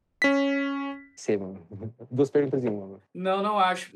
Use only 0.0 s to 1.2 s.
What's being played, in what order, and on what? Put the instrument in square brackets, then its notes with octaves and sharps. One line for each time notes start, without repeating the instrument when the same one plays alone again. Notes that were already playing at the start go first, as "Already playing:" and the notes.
[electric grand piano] C#4 B6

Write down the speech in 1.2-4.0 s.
ser, mano? Duas perguntas em uma. Mano. Não, não acho.